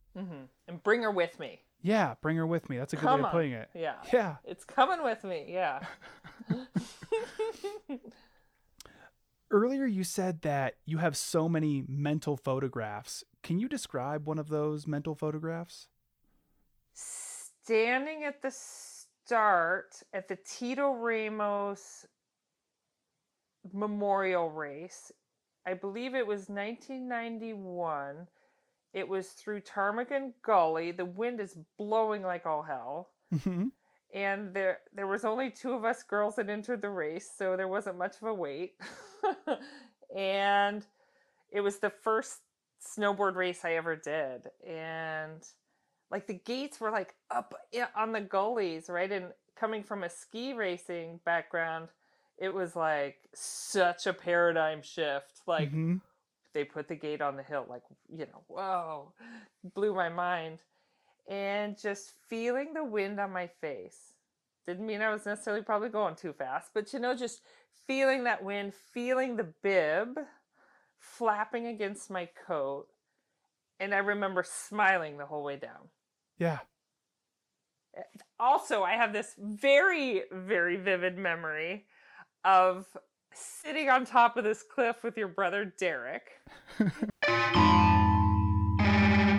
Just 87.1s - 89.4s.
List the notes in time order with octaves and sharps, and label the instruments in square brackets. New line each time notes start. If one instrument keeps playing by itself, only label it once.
[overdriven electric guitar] F4 D5
[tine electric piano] F2 G#2 B5 [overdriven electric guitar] A5 C6
[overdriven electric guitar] G3 G#3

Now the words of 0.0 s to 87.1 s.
Mm-hmm. and bring her with me. Yeah, bring her with me. That's a good Come way of putting it. Yeah. Yeah. It's coming with me. Yeah. Earlier, you said that you have so many mental photographs. Can you describe one of those mental photographs? Standing at the start at the Tito Ramos Memorial Race, I believe it was 1991. It was through Ptarmigan Gully. The wind is blowing like all hell. Mhm. and there there was only two of us girls that entered the race so there wasn't much of a wait and it was the first snowboard race i ever did and like the gates were like up on the gullies right and coming from a ski racing background it was like such a paradigm shift like Mhm. They put the gate on the hill like you know whoa blew my mind. And just feeling the wind on my face. Didn't mean i was necessarily probably going too fast but you know just feeling that wind feeling the bib flapping against my coat. And i remember smiling the whole way down. Yeah. also i have this very very vivid memory of sitting on top of this cliff with your brother derek.